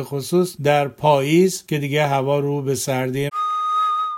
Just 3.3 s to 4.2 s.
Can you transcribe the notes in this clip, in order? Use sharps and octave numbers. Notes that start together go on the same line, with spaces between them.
D#6